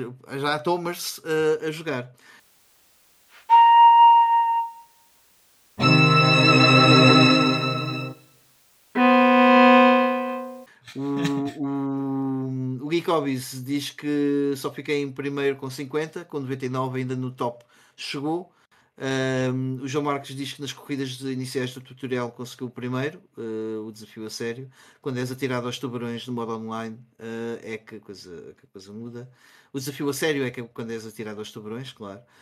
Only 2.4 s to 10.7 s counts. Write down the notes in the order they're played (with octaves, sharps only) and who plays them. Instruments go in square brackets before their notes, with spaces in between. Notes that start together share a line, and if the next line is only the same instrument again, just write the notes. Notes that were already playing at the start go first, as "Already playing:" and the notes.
[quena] A#5
[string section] C3 D#3 E6
[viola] B3 C5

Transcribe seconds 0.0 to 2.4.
já há Thomas uh, a jogar.